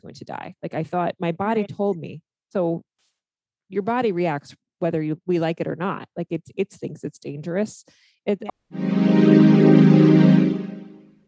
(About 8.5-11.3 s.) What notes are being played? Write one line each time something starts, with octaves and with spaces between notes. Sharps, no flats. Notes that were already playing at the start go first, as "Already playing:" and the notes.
D#3 F#3 G#3 C4 D#4 G4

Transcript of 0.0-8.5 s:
going to die. Like I thought my body told me. So your body reacts whether you, we like it or not. Like it, it thinks it's dangerous. It, yeah.